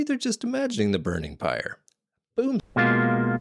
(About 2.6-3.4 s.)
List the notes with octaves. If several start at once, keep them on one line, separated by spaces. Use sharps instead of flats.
B2 G#3 A#3 F4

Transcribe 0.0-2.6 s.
they're just imagining the burning pyre. Boom